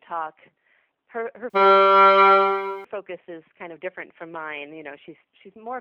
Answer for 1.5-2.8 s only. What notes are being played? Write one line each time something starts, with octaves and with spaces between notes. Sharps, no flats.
G3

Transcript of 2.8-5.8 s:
focus is kind of different from mine. You know, she's she's more